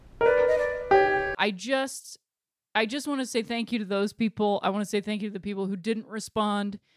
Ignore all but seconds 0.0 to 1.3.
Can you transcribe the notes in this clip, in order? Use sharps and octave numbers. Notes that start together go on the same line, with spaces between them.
A#4
B4 D5
D#5
D5
G4 C#5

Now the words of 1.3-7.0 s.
I just, I just want to say thank you to those people. I want to say thank you to the people who didn't respond